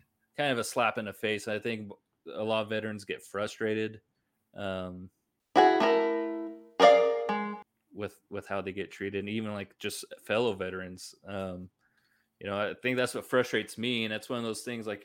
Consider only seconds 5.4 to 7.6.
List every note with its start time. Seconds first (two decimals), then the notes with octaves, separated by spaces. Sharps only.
5.56 E4 F#4 G#4
5.80 A3 E4 A#4
6.80 G#4 A#4 B4 D5 F5
7.29 G#3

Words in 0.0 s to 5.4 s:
kind of a slap in the face. I think a lot of veterans get frustrated um,